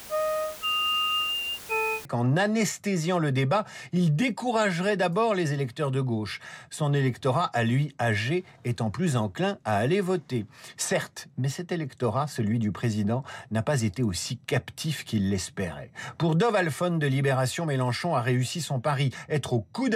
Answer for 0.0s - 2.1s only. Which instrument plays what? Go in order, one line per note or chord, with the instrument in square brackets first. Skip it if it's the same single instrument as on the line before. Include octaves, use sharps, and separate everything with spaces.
[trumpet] D#5
[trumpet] D#6 [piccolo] F7
[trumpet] A4 [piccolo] D#7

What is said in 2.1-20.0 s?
qu'en anesthésiant le débat, il découragerait d'abord les électeurs de gauche. Son électorat, à lui âgé, étant plus enclin à aller voter. Certes, mais cet électorat, celui du président, n'a pas été aussi captif qu'il l'espérait. Pour Dov Alphone de Libération, Mélenchon a réussi son pari, être au coude